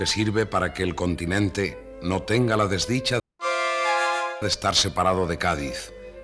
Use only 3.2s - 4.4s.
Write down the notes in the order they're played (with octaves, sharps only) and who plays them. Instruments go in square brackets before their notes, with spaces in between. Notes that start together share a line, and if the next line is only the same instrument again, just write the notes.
[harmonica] F4 [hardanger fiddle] C5 E5 [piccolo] D6
[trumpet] G#5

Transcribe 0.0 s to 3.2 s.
que sirve para que el continente no tenga la desdicha